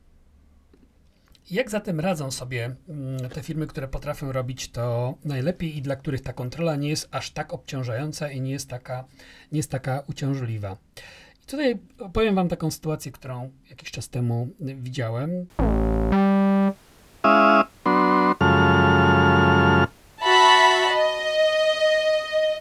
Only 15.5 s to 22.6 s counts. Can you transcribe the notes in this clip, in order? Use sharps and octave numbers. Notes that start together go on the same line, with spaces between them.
A1
G3
G#3 C#4 E4 E5 F5 D#6
F#3 B3 D4 C6
F#2 C#3 F3 G#3 A4 F6
F#4 E5 A5 B5
D#5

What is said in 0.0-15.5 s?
Jak zatem radzą sobie mm, te firmy, które potrafią robić to najlepiej i dla których ta kontrola nie jest aż tak obciążająca i nie jest taka, nie jest taka uciążliwa? Tutaj opowiem Wam taką sytuację, którą jakiś czas temu widziałem.